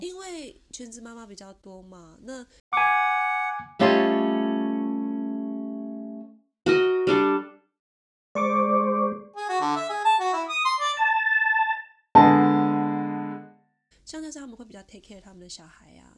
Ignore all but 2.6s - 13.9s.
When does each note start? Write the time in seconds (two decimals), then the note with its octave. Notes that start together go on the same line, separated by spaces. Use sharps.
2.73 F#5 G#5 D6
3.79 G3 A3 C#4 F4 G4 D#5
6.66 F#4 A#4 D#5
7.07 G3 D4 A4
8.35 G#3 C5 D5 C#6 D6
9.36 G#4
9.49 F#4
9.61 D3
9.76 E5
9.90 G#4
10.05 A5
10.20 F#4
10.33 E4
10.49 D#6
10.65 C6
10.80 D5
10.97 A5
12.15 D3 G#3 B3 D#5 G#5 A5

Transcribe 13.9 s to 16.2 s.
相对是他们会比较 take care 他们的小孩呀、啊。